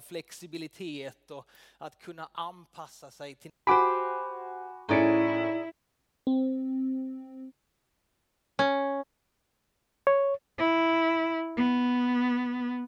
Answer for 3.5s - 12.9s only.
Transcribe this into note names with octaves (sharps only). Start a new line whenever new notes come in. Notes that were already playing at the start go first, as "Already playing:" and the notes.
F#4 G4 C5 G#5 B5 D6
A2 C#4 D#4 E4 G#4 D5 C#7
C4
C#4
C#5
E4
B3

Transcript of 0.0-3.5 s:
flexibilitet och att kunna anpassa sig till